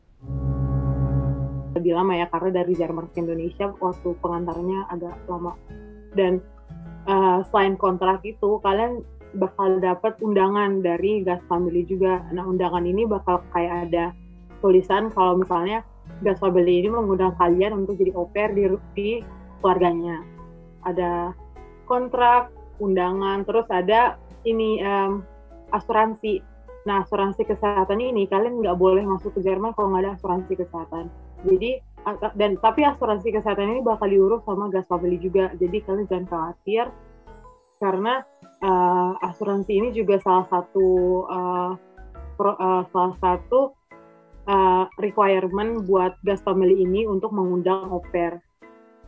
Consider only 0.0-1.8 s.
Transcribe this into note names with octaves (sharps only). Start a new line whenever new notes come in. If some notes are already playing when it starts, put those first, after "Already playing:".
C2 C#3